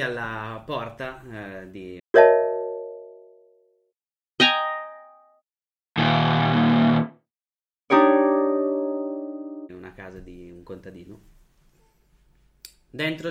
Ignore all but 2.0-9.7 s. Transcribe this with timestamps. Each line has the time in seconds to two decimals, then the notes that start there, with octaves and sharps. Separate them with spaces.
2.14 F#4 A#4 C#5 D#5 E5 A5
4.40 D#5 G5 G#5 A#5
5.98 D#2 A#2
7.90 D4 D#4 G4 C#5 D5